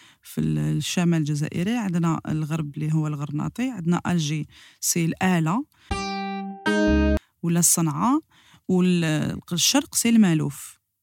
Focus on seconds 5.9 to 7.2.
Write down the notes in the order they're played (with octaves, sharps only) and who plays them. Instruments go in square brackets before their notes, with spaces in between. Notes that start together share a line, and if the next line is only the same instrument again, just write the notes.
[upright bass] G3 [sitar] G4
[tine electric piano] G#3 G6 [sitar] D#4
[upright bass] C#2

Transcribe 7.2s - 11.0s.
ولا الصنعاء والشرق سي المألوف.